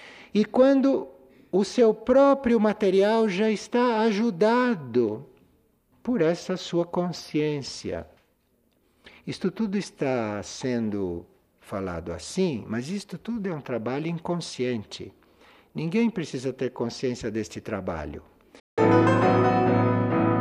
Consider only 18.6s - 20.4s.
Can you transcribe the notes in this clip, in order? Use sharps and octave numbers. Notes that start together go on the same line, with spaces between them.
A1 A2 F#3 B3 A4
B4
C5
A1 A2 F#3 B3 F#4
F#4
A1 A2 F#3 B3
A1 A2 F#3 B3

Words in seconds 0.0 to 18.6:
e quando o seu próprio material já está ajudado por essa sua consciência. Isto tudo está sendo falado assim, mas isto tudo é um trabalho inconsciente. Ninguém precisa ter consciência deste trabalho.